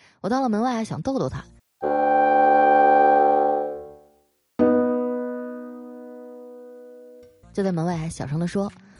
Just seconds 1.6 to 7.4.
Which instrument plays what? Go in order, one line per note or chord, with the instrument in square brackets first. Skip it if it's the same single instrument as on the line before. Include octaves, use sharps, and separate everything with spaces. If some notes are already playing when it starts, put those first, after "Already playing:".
[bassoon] D2 [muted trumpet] G5
[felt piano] B3 D#4